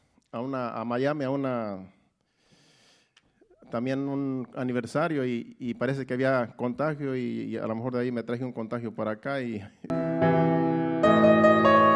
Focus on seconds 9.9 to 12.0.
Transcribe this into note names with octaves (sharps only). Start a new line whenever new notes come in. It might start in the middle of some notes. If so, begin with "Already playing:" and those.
Already playing: C3 E3 E5
C3 E3
A2 E3 D#5
D#5
D#5
C#5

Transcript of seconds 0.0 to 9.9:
a una, a Miami, a una, también un aniversario y, parece que había contagio y, a lo mejor de ahí me traje un contagio para acá y